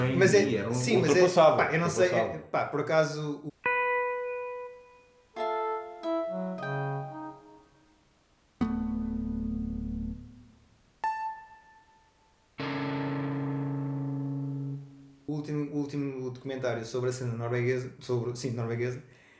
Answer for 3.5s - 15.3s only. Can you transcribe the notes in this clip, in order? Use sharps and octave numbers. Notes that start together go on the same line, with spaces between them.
B4
F4 A4 E5 F5
E4 E5
F#3
C#3 D#5 G5
D#4
D1 F#2 A3 B3
A5
C#3 C#4 D4 A4 A#4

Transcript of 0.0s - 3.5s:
mas é, sim, mas é, ultrapassável, pá, eu não sei, é, pá, por acaso o